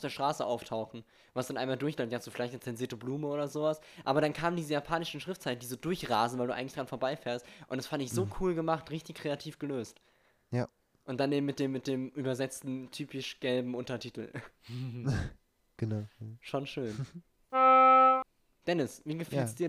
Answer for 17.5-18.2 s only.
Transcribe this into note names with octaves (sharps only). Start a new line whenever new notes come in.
C4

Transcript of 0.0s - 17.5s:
der Straße auftauchen, was dann einmal durchläuft. Ja, so vielleicht eine zensierte Blume oder sowas. Aber dann kamen diese japanischen Schriftzeichen, die so durchrasen, weil du eigentlich dran vorbeifährst. Und das fand ich so Mhm. cool gemacht, richtig kreativ gelöst. Ja. Und dann eben mit dem, mit dem übersetzten, typisch gelben Untertitel. Genau. Schon schön.